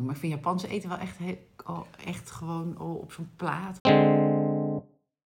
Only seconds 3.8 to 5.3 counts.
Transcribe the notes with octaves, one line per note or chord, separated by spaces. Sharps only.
D3 G#3 C4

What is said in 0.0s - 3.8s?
niet. Maar ik vind Japanse eten wel echt, oh, echt gewoon oh, op zo'n plaat.